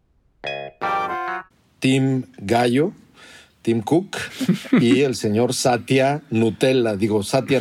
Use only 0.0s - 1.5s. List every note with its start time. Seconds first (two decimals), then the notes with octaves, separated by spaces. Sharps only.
0.44 C#2 G#5
0.82 G#1 F2 G3 A#4 G5 D6
1.09 F4 C5 F#5
1.28 F#3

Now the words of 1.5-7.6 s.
Tim Gallo, Tim Cook y el señor Satya Nutella, digo Satya